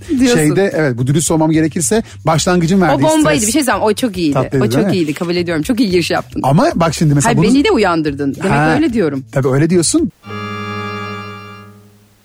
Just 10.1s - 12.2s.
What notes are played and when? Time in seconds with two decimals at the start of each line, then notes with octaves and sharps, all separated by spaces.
10.25 G#2 G3 G#3 G#4 D6 F6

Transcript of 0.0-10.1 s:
Diyorsun. Şeyde evet bu dürüst olmam gerekirse başlangıcın o verdiği bombaydı. stres. Bir şey söyleyeyim. O çok iyiydi. Tatlıydı, o çok iyiydi. Kabul ediyorum. Çok iyi giriş yaptın. Ama bak şimdi mesela Hayır bunu... beni de uyandırdın. Demek Ha, öyle diyorum. Tabii öyle diyorsun.